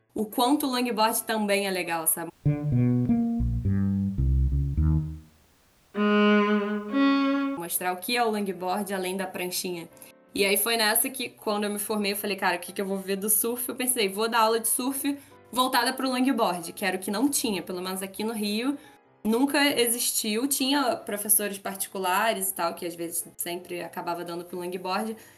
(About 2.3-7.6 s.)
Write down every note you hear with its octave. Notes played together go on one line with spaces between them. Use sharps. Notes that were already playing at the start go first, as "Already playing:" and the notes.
D3
B2
A#3
A#1
G2
C2
C#2
D#2
G#3
C#4